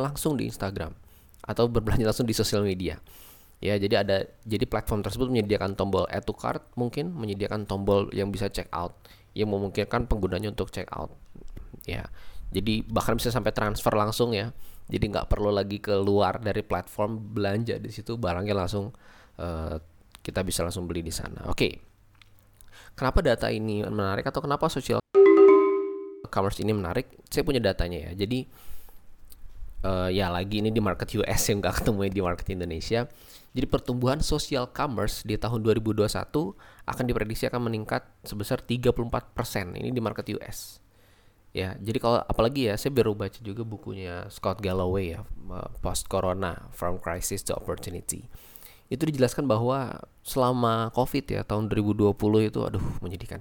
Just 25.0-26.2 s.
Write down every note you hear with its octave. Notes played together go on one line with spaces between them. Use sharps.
G4
E4
G4
D#4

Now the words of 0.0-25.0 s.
langsung di Instagram atau berbelanja langsung di sosial media. Ya, jadi ada jadi platform tersebut menyediakan tombol add to cart mungkin menyediakan tombol yang bisa check out yang memungkinkan penggunanya untuk check out. Ya. Jadi bahkan bisa sampai transfer langsung ya. Jadi nggak perlu lagi keluar dari platform belanja di situ barangnya langsung uh, kita bisa langsung beli di sana. Oke. Okay. Kenapa data ini menarik atau kenapa social